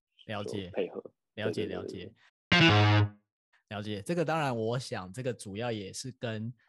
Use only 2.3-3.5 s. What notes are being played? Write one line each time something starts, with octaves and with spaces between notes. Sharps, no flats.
F3
E3
G#2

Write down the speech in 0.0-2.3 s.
了解配合，了解了解